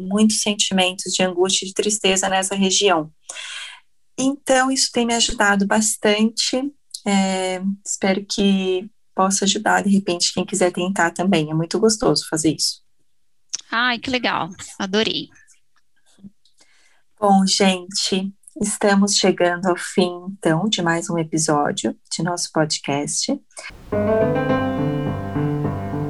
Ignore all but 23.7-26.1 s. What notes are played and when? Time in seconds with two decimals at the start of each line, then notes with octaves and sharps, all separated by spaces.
23.92 G2 G#3
24.07 A3
24.21 D3 B3
24.35 C4
24.49 G2 C4
24.78 D3
25.06 G2
25.35 D3
25.64 G2
25.92 D3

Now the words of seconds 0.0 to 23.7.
muitos sentimentos de angústia e de tristeza nessa região. Então, isso tem me ajudado bastante. É, espero que possa ajudar, de repente, quem quiser tentar também. É muito gostoso fazer isso. Ai, que legal. Adorei. Bom, gente, estamos chegando ao fim, então, de mais um episódio de nosso podcast.